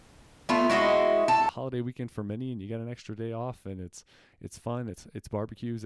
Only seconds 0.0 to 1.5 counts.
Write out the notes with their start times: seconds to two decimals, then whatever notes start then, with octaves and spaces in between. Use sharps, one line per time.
0.49 A3 B3 F4
0.70 G#3 E4 F#4 D#5
1.28 A4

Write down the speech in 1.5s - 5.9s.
holiday weekend for many, and you get an extra day off, and it's it's fun. It's it's barbecues.